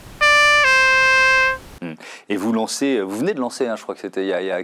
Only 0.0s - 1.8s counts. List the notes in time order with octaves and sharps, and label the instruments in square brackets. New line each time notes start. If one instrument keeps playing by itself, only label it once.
[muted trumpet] D5
C5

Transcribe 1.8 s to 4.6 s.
Mmh. Et vous lancez, vous venez de lancer, hein, je crois que c'était il, y a